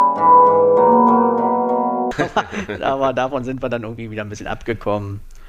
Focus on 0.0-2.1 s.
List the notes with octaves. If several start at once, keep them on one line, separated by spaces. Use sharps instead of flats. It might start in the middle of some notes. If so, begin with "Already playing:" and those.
Already playing: C#3 G3 A#3
G#2 E3
G#2 E3
A#2 F#3 A#3
B3
A#2 F#3 A#3
B2 F#3
B2 F#3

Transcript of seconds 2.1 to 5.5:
aber, davon sind wir dann irgendwie wieder ein bisschen abgekommen.